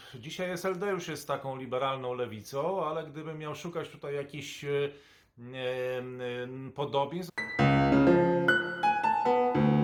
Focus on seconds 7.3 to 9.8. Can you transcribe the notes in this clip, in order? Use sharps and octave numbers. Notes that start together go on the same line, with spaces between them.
B6
C#2
C#3
F3
F#6
G#5
A5
B3
D2